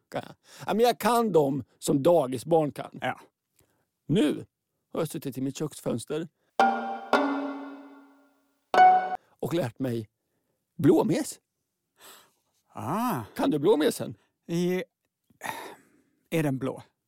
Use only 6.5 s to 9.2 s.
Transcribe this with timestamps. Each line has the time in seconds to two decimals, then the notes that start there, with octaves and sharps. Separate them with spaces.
6.60 A#3 G5
7.13 C#4 D4
8.74 F#3 F#5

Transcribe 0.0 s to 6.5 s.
Kan jag. Ja, men jag kan dem som dagisbarn kan. Ja. Nu har jag suttit i mitt köksfönster